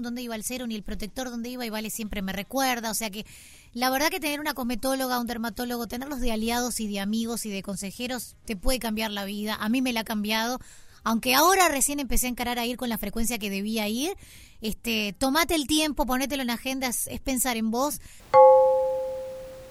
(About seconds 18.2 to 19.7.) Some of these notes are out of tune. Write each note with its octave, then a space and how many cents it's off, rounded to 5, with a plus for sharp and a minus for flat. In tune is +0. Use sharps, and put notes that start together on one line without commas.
C5 +0 G#5 +30 C#6 -10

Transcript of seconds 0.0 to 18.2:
¿dónde iba el serum? Y el protector, ¿dónde iba? Y Vale siempre me recuerda. O sea que la verdad que tener una cosmetóloga, un dermatólogo, tenerlos de aliados y de amigos y de consejeros, te puede cambiar la vida. A mí me la ha cambiado aunque ahora recién empecé a encarar a ir con la frecuencia que debía ir, este, tomate el tiempo, ponételo en agenda, es, pensar en vos.